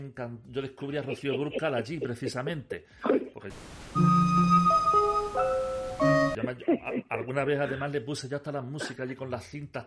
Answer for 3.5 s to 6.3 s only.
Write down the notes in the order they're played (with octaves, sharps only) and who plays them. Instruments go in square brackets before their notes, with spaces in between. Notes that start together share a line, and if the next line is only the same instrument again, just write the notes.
[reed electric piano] D3 F3 [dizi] D#6
[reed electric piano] F3
E5
G#4
C5 F#5 E6
[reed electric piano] D3 C#4 C#6 [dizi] D#5